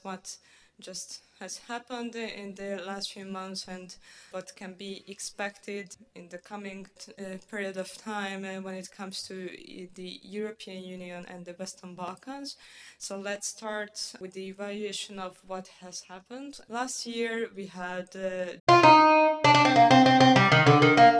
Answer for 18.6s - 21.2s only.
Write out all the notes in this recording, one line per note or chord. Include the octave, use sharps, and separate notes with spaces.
F4
D#4
D4
D4
C4
A#3
C4
C4
C4
G3
D#3
D3
D#3
A#3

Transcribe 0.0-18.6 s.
what just has happened in the last few months and what can be expected in the coming uh, period of time uh, when it comes to the European Union and the Western Balkans. So let's start with the evaluation of what has happened. Last year we had uh,